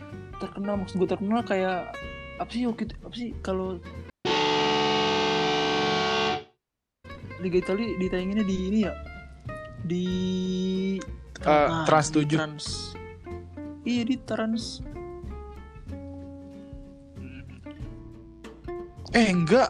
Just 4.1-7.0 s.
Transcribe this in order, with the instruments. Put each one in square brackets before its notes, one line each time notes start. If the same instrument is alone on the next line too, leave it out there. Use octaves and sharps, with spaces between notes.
[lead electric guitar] F#4 A4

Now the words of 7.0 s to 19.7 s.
Liga Italia ditayanginnya di ini ya di Eh, Trans di 7. Trans iya di Trans Eh enggak.